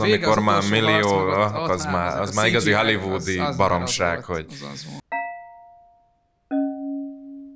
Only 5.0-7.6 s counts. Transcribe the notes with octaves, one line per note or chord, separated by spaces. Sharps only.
F5 A#5
C#4 D#5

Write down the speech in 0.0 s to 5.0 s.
vége amikor az már millió, ott az, már, az már igazi hollywoodi az- az baromság, az hogy Az az